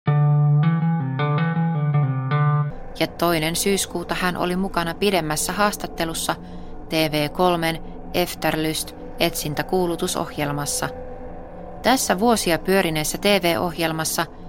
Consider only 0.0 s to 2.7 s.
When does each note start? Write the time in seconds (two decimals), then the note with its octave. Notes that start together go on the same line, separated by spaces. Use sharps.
0.07 D3
0.63 E3
0.82 E3
1.00 C3
1.19 D3
1.38 E3
1.56 E3
1.75 D3
1.94 D3
2.03 C3
2.31 D3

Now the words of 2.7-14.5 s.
ja toinen syyskuuta hän oli mukana pidemmässä haastattelussa TV3 Efterlyst etsintäkuulutusohjelmassa. Tässä vuosia pyörineessä TV-ohjelmassa